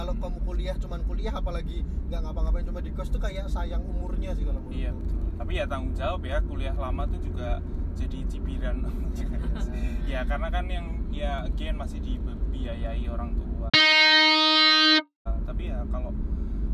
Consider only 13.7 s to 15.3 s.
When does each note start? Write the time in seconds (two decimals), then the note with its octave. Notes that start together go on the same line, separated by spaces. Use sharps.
13.74 D#4